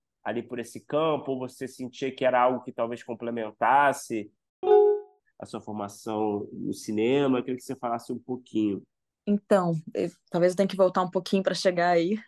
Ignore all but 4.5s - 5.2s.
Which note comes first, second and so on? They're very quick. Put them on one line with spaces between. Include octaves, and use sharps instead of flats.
F#4 G#4 F#5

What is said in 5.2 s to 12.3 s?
a sua formação no cinema? Eu queria que você falasse um pouquinho. Então, eh, talvez eu tenha que voltar um pouquinho para chegar aí.